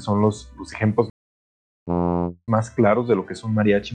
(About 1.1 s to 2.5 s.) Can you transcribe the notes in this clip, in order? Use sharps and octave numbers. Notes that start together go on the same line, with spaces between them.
F2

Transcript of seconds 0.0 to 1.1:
son los, los ejemplos